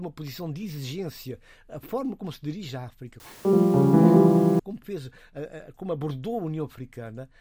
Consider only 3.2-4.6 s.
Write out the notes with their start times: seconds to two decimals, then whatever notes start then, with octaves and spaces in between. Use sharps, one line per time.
3.45 G3
3.53 F3
3.74 C#3
3.93 E3
4.03 F3
4.13 G3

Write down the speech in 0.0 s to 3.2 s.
uma posição de exigência. A forma como se dirige à África,